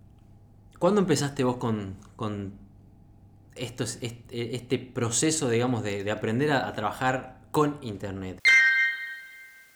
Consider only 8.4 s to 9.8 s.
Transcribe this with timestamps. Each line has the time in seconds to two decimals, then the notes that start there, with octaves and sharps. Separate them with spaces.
8.45 G6 A#6 C7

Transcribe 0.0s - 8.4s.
¿Cuándo empezaste vos con, con este, este, proceso, digamos, de, aprender a, trabajar con internet.